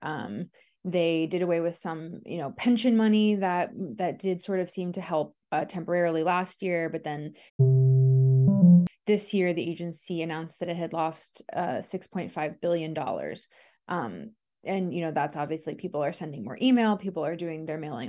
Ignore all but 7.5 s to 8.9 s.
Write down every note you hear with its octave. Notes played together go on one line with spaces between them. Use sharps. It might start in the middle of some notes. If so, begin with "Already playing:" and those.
C3
G3
F3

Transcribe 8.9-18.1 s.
this year the agency announced that it had lost uh, six point five billion dollars. Um, and you know that's obviously people are sending more email people are doing their mailing